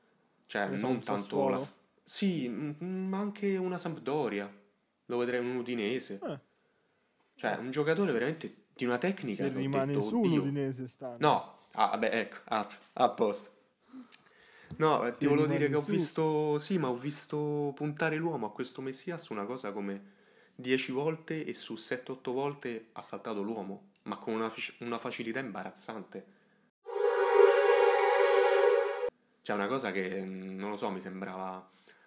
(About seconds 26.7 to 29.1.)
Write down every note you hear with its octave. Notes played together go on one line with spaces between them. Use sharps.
G4 G#4 A#4 B4 C#5